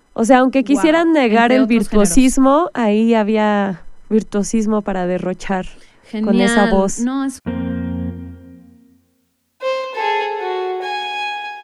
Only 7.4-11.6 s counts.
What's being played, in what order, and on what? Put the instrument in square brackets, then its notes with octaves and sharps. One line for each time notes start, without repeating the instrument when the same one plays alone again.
[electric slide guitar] F2 A#3 C4
[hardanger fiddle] C5
G#4 A4
F#4
G#5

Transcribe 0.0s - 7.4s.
O sea, aunque quisieran negar el virtuosismo, ahí había virtuosismo para derrochar. Genial. esa voz. No, es